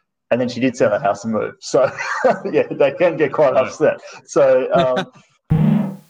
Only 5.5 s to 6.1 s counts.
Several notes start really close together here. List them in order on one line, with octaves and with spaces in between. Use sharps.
D#3 E3 G3 A3